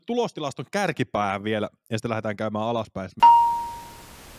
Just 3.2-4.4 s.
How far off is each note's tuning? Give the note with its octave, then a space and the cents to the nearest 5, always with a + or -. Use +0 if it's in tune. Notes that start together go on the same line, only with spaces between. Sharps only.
A#5 +10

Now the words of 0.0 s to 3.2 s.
tulostilaston kärkipäähän vielä, ja sitten lähdetään käymään alaspäin, sitten